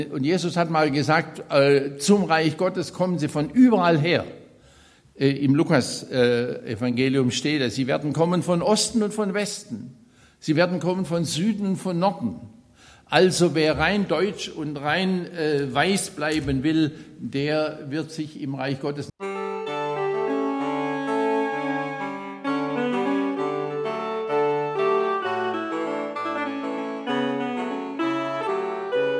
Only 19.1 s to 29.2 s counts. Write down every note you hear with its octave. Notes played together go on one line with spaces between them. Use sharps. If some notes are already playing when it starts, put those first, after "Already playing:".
G3
A4
D3 A4
G4
A3
C#4
D3
A3
D3
G3
D3 C#4
C#4
B3
G3
C#4
D3 G4
A4
F#3 A3
A4
D3 A4
F#3 A3 G4
A2 F#4
E4
E3 A3
D4
A2 D4
E4
D4
C#4
E3 A3
C#4
C#3 B3
B3
F#3 A3
C#4
C#3 E4
A4
F#3 A3 G4
C#3 B4